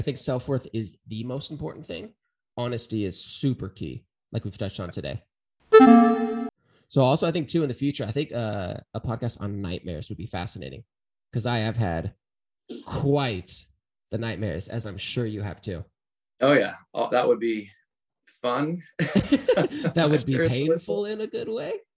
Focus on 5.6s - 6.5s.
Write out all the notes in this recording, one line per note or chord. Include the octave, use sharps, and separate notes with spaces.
A4
C4
A#3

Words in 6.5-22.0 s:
So also, I think too in the future, I think uh, a podcast on nightmares would be fascinating because I have had quite the nightmares, as I'm sure you have too. Oh yeah, oh, that would be fun. that would be painful in a good way.